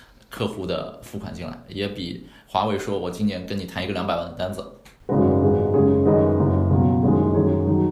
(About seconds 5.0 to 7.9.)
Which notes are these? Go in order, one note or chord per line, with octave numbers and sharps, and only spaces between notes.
G#1 F#2 C#3 G#3 F#4 B4
G#1 G#2 G#3
F#2 C#3 G#3 G#4 C#5
F#2 D#3 G#3 B4 D#5
F#1 F#2 C#3
C#2 B2 F#3
F#1 F#2 D#3 G#3 G#4 C#5
F#2 D#3 F#3 G#4 C#5
D#3 F#3